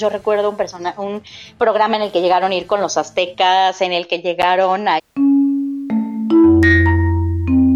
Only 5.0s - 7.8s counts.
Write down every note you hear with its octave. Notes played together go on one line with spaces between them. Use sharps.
C#4
A3
E4
F2
A#6
A#5
C4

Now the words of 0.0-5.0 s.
Yo recuerdo un, un programa en el que llegaron a ir con los aztecas, en el que llegaron a